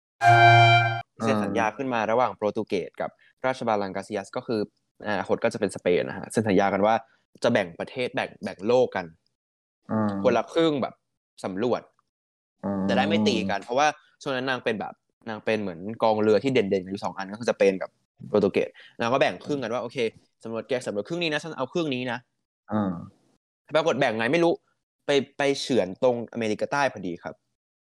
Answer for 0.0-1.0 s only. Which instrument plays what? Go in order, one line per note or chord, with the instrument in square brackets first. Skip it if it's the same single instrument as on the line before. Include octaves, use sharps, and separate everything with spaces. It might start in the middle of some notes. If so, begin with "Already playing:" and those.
[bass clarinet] A#2 [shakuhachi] F5 [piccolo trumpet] G5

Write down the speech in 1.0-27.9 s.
เซ็นอ่าสัญญาขึ้นมาระหว่างโปรตุเกสกับราชบาลังกาซิยัสก็คืออนาคตก็จะเป็นสเปนนะฮะเซ็นสัญญากันว่าจะแบ่งประเทศแบ่งแบ่งโลกกันอ่าคนละครึ่งแบบสำรวจอ่าแต่ได้ไม่ตีกัน เพราะว่าช่วงนั้นนางเป็นแบบนางเป็นเหมือนกองเรือที่เด่นๆอยู่สองอันก็คือสเปนกับโปรตุเกสนางก็แบ่งครึ่งกันว่าโอเคสำรวจแกสำรวจครึ่งนี้นะฉันเอาครึ่งนี้นะอ่าปรากฏแบ่งไงไม่รู้ไปไปเฉือนตรงอเมริกาใต้พอดีครับ